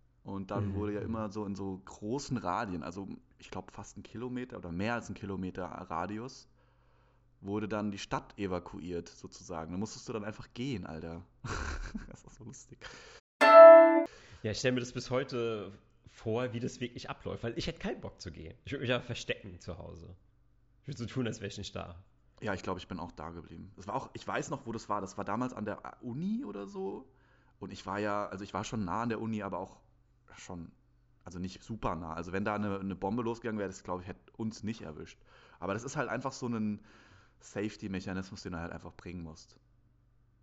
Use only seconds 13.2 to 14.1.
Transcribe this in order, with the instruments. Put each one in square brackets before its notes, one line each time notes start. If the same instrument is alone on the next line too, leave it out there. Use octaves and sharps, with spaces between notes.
[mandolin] D4 E4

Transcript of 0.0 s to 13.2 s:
Und dann mhm. wurde ja immer so in so großen Radien, also ich glaube fast ein Kilometer oder mehr als ein Kilometer Radius, wurde dann die Stadt evakuiert sozusagen. Da musstest du dann einfach gehen, Alter. das ist so lustig.